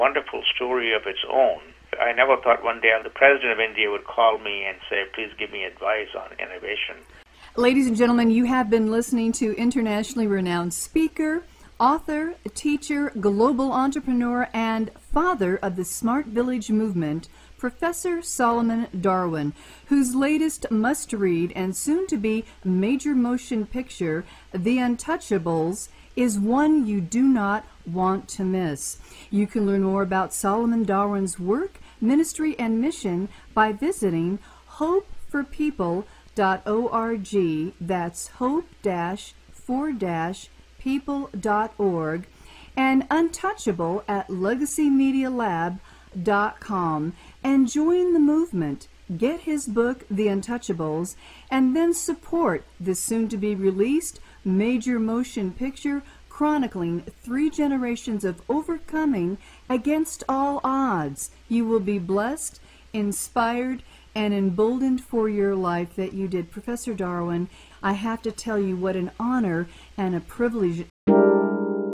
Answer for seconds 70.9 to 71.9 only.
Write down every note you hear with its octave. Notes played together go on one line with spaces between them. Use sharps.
G3 G#3 D4 E4 G4 A#4